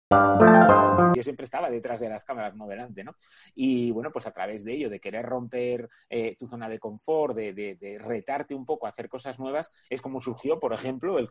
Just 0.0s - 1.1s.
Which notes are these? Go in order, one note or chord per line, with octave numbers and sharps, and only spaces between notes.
G2 D5 F5
F3 A3
A5
G5
F5
G2 C5 D#5
F3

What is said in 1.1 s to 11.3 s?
Yo siempre estaba detrás de las cámaras, no delante, ¿no? Y bueno, pues a través de ello, de querer romper eh, tu zona de confort, de, de retarte un poco a hacer cosas nuevas, es como surgió, por ejemplo, el